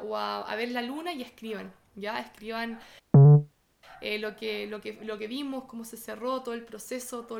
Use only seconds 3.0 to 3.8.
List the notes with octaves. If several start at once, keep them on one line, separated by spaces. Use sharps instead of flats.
C#3
D3